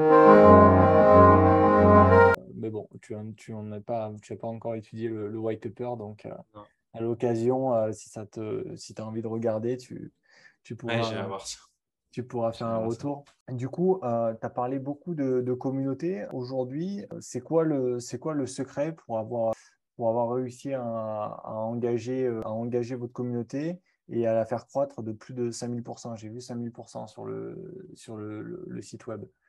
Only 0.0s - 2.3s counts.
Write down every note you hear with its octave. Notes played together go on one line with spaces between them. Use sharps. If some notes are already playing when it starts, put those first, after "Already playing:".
Already playing: D#3
C4
G#3
F#2
D#3
C4
G#3
F#2
D#3
C4
G#3
F#2
C4
A#4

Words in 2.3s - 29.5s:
mais bon, tu n'as tu pas, tu pas encore étudié le, white paper. Donc, euh, à l'occasion, si, ça te, si tu as envie de regarder, tu, tu pourras. ça tu pourras faire un retour. Du coup, euh, tu as parlé beaucoup de, de communauté. Aujourd'hui, c'est quoi, le, quoi le secret pour avoir, pour avoir réussi à, à, engager, euh, à engager votre communauté et à la faire croître de plus de 5000%. J'ai vu 5000% sur, le, sur le, le, site web.